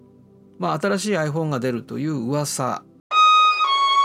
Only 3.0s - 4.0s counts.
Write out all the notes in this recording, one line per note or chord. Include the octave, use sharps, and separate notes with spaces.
D#6
C#6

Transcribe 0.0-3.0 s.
まあ、新しい iPhone が出るという噂